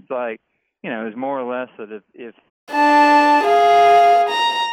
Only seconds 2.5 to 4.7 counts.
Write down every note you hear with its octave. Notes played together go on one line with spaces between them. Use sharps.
D4 A5
G#4 F5
A#5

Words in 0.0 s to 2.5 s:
it's like, you know, it's more or less that if if